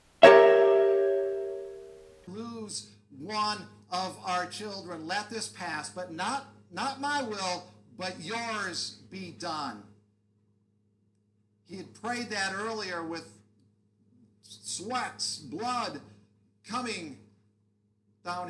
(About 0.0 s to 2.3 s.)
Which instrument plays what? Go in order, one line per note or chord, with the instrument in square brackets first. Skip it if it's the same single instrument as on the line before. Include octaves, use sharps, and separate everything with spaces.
[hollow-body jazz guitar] G4 A#4 C#5 E5